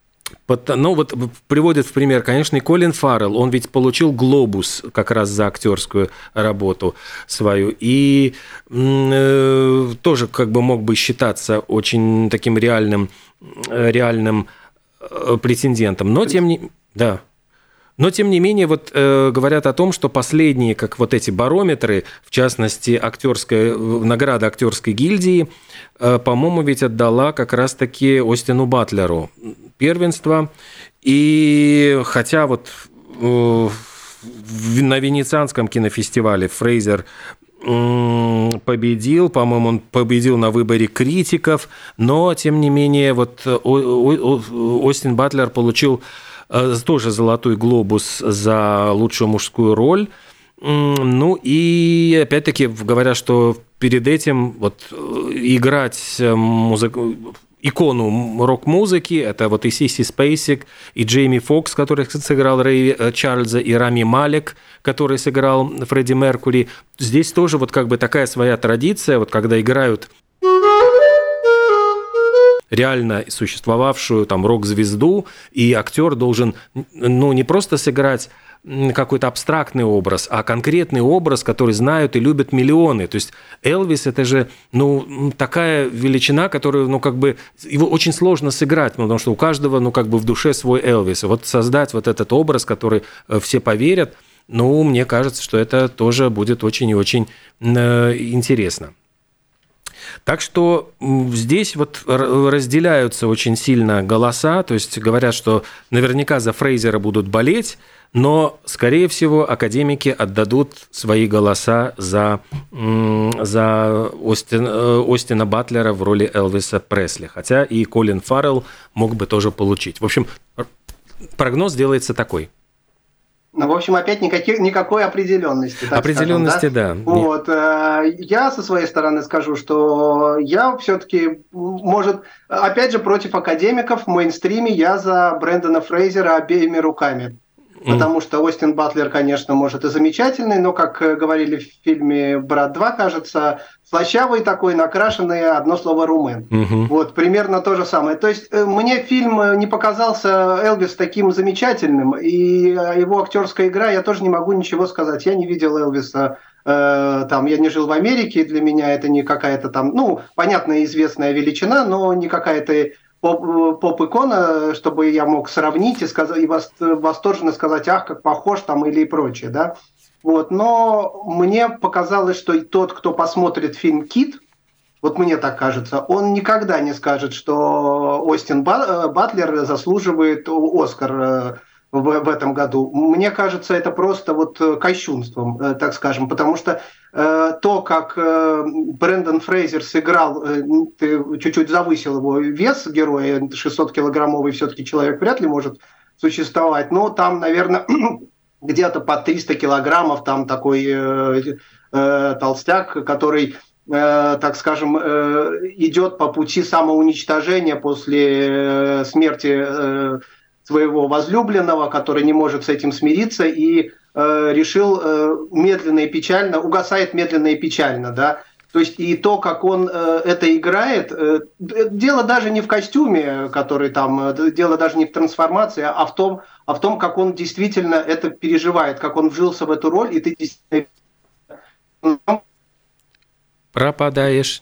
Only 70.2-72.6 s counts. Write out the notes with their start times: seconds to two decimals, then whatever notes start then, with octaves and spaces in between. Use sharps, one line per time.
70.42 F#4
70.61 G#4
70.80 B4
70.92 B4
70.99 D5
71.43 A#4
71.69 G#4
72.13 A#4
72.32 B4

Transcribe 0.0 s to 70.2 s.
Ну, вот приводит в пример, конечно, и Колин Фаррелл, он ведь получил глобус как раз за актерскую работу свою, и э, тоже как бы мог бы считаться очень таким реальным, реальным э, претендентом, но тем не... Да. Но, тем не менее, вот э, говорят о том, что последние, как вот эти барометры, в частности, актерская, награда актерской гильдии, э, по-моему, ведь отдала как раз-таки Остину Батлеру первенство. И хотя вот э, на Венецианском кинофестивале Фрейзер победил, по-моему, он победил на выборе критиков, но, тем не менее, вот Остин Батлер получил Э, тоже золотой глобус за лучшую мужскую роль. Ну и опять-таки говорят, что перед этим вот э, играть э, музыку, икону рок-музыки. Это вот и Сиси Спейсик, и Джейми Фокс, который сыграл Рэй Чарльза, и Рами Малек, который сыграл Фредди Меркури. Здесь тоже вот как бы такая своя традиция, вот когда играют